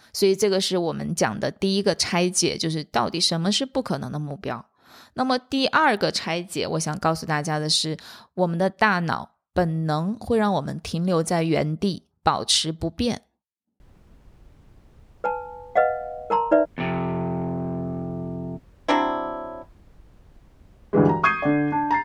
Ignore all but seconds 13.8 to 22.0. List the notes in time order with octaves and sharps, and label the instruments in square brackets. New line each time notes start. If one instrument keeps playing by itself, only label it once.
[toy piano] B4 G#5 A5
B4 D#5 F5 F#5
A#4 A5 A#5 C6
D#4 B4 D5 E5
[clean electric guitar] F2 C3
[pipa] F#3 C4 D4 E4
[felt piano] D2 G2 E3 G#3
A#5
C#6 D#6 G6 G#6 C7 D#7
D3 D5
D4
A#5 A6 C7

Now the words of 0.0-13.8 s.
所以这个是我们讲的第一个拆解，就是到底什么是不可能的目标。那么第二个拆解，我想告诉大家的是，我们的大脑本能会让我们停留在原地，保持不变。